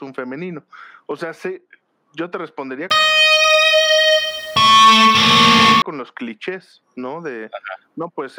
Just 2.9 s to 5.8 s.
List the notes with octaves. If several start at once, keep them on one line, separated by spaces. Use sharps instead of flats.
D#5
A3
A3 A#3